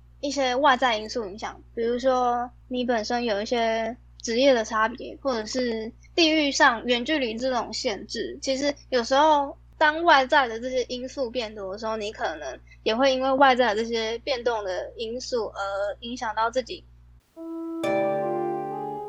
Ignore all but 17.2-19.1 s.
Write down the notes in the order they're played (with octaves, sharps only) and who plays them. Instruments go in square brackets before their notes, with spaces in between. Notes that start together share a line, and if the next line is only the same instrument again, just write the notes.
[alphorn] E4
[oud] D2 D5 [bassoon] G4
[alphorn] F4
G#4